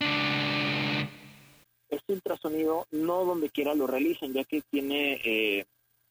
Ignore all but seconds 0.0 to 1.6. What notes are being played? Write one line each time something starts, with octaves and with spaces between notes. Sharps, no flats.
C#2 D4